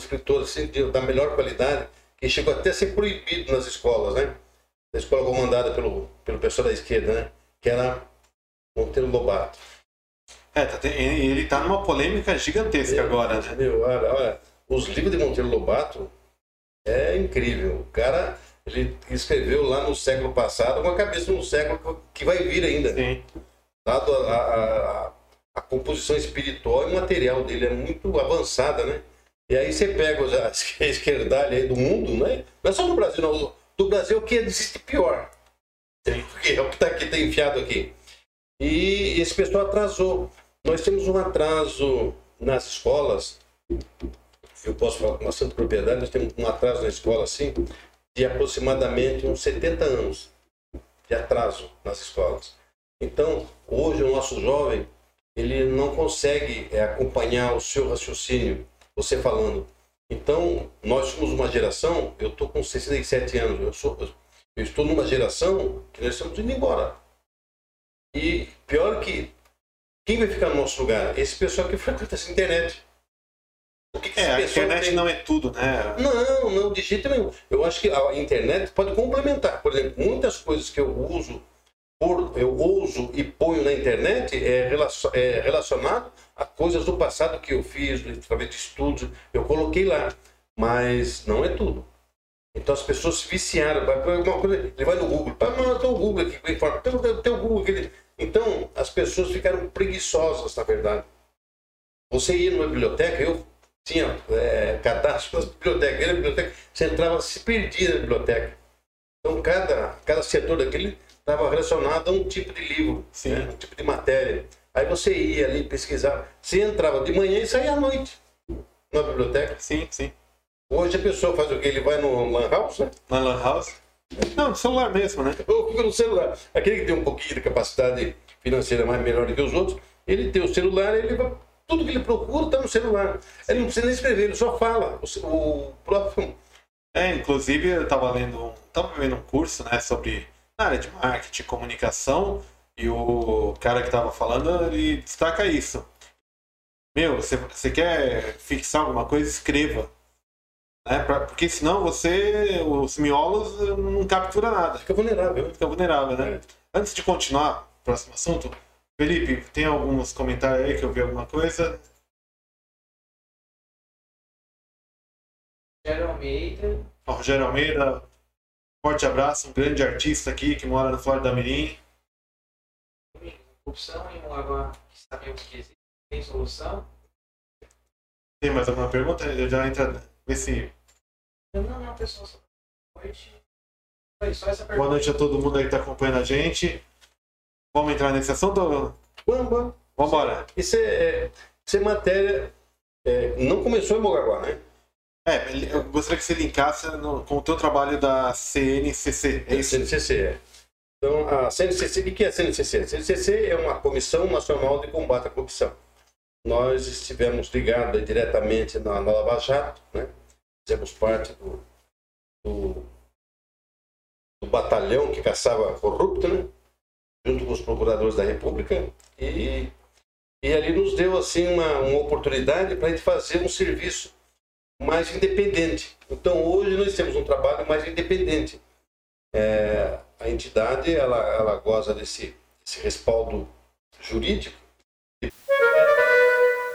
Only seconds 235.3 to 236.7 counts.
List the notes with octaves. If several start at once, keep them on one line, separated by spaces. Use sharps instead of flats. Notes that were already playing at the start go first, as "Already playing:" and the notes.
C#5
A#4
D#5
D5
B4